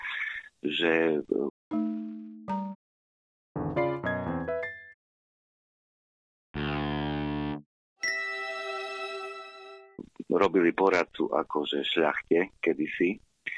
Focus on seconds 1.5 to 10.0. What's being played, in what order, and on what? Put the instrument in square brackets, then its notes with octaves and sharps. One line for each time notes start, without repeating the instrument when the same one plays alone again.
[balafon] A3 D#4
G3 A#5
[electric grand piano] G#1 E2 D3
C#3 F4 D5 B5 C7
F#2 B2 D#5 G#6
E2 C4
B4 E5
A6 C7
[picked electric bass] D2
[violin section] G4 E5 E6 [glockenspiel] A#6 B6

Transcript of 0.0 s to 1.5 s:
že e,